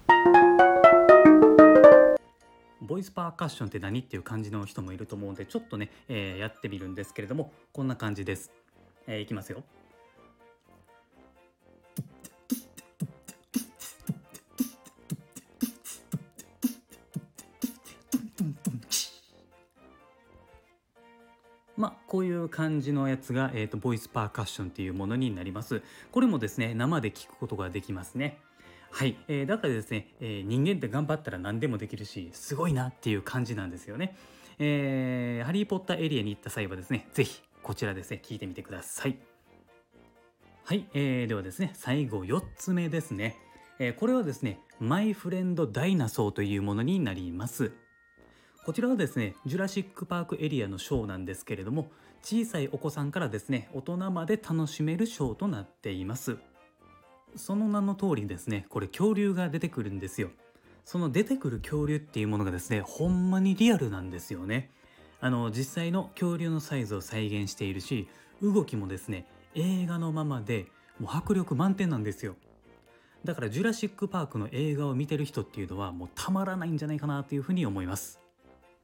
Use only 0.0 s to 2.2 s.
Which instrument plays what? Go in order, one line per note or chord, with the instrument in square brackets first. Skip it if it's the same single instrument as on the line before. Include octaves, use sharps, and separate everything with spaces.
[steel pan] F4 A#5
F4
G#5
F4
C#5 F#5
C#5
E5
F4
F#4 D#5
D#4
A4
D#4 D#5
C5
D5
C5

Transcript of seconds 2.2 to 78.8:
ボイスパーカッションって何っていう感じの人もいると思うんでちょっとね、えー、やってみるんですけれどもこんな感じです、えー、いきますよ。まあ、こういう感じのやつが、えーと、ボイスパーカッションっていうものになります。これもですね、生で聞くことができますね。はい、えー、だからですね、えー、人間って頑張ったら何でもできるし、すごいなっていう感じなんですよね。えー、ハリー・ポッターエリアに行った際はですね、是非こちらですね、聞いてみてください。はい、えー、ではですね、最後4つ目ですね。えー、これはですね、マイフレンドダイナソーというものになります。こちらはですね、ジュラシック・パークエリアのショーなんですけれども、小さいお子さんからですね、大人まで楽しめるショーとなっています。その名の通りですね、これ恐竜が出てくるんですよ。その出てくる恐竜っていうものがですね、ほんまにリアルなんですよね。あの、実際の恐竜のサイズを再現しているし、動きもですね、映画のままで、もう迫力満点なんですよ。だからジュラシック・パークの映画を見てる人っていうのはもうたまらないんじゃないかなというふうに思います。